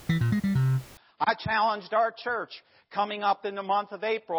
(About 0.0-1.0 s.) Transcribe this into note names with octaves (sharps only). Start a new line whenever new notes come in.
E3
A#2
G#3
G3
C3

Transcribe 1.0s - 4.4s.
I challenged our church coming up in the month of April.